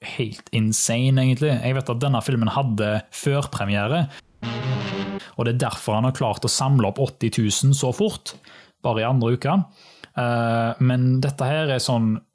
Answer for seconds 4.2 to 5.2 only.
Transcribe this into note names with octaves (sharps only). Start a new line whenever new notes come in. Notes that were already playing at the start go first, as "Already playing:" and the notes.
A#2 G#3
C3
G2 G#3
G#2 G3
G2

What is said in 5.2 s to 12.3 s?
og det er derfor han har klart å samle opp 80 000 så fort, bare i andre uka. Eh, men dette her er sånn